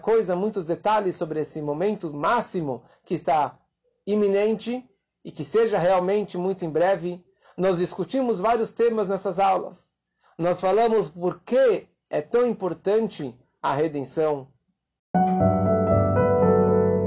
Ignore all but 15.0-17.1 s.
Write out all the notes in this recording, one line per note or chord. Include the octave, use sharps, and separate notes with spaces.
F#3 F#5
G2 E5
A3 E5
E5
G1 D5
G2 B4
F#3 A4
A3 B4